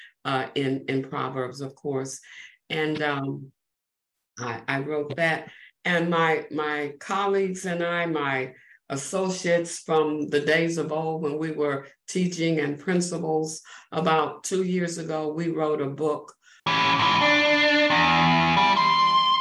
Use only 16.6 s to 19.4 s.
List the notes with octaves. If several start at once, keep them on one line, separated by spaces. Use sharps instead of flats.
E3 C#4
G#2 E3
D4
E2
G3
C6